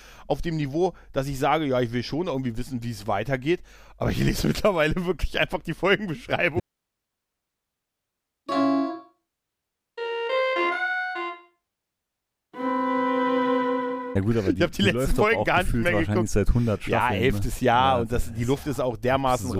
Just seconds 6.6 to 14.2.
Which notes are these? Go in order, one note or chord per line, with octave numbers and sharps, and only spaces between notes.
C#4 E4 F4 C#5
A#4
C5
F4
F#5
F4
C4 B4